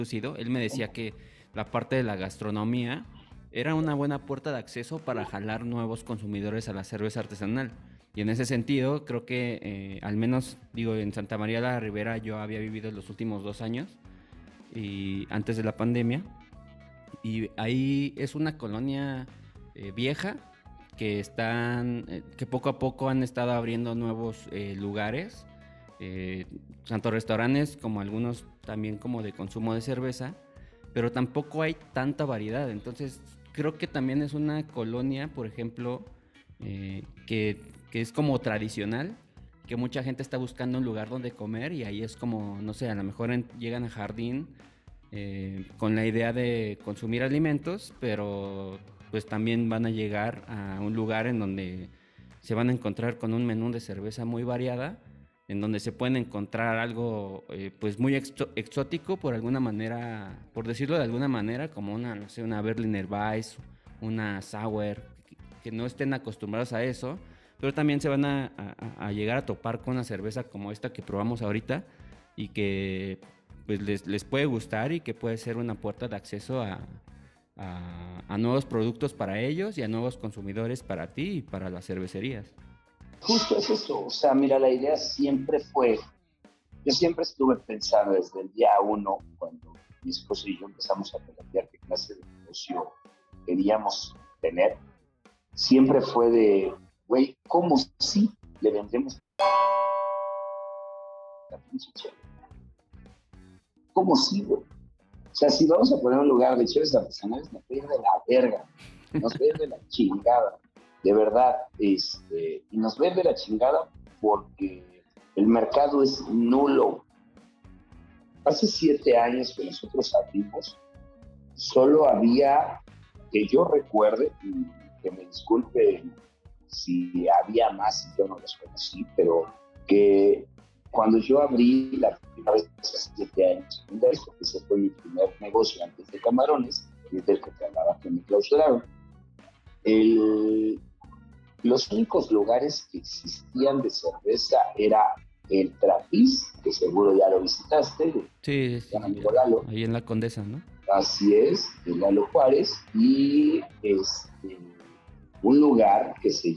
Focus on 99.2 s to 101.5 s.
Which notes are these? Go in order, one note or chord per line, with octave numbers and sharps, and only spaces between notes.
D5 G5 B5 C#6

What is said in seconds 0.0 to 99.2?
Lucido. Él me decía que la parte de la gastronomía era una buena puerta de acceso para jalar nuevos consumidores a la cerveza artesanal. Y en ese sentido, creo que eh, al menos, digo, en Santa María la Ribera yo había vivido los últimos dos años, y antes de la pandemia. Y ahí es una colonia eh, vieja que están, eh, que poco a poco han estado abriendo nuevos lugares eh, tanto restaurantes como algunos también como de consumo de cerveza, pero tampoco hay tanta variedad. Entonces, creo que también es una colonia, por ejemplo, eh, que, que, es como tradicional, que mucha gente está buscando un lugar donde comer y ahí es como, no sé, a lo mejor llegan a jardín eh, con la idea de consumir alimentos, pero pues también van a llegar a un lugar en donde se van a encontrar con un menú de cerveza muy variada, en donde se pueden encontrar algo eh, pues muy exótico por alguna manera, por decirlo de alguna manera, como una, no sé, una Berliner Weiss, una Sauer, que, no estén acostumbrados a eso, pero también se van a, llegar a topar con una cerveza como esta que probamos ahorita y que pues les, puede gustar y que puede ser una puerta de acceso a, a, nuevos productos para ellos y a nuevos consumidores para ti y para las cervecerías. Justo es eso, o sea, mira, la idea siempre fue, yo siempre estuve pensando desde el día uno, cuando mi esposo y yo empezamos a plantear qué clase de negocio queríamos tener, siempre fue de, güey, ¿cómo sí le vendemos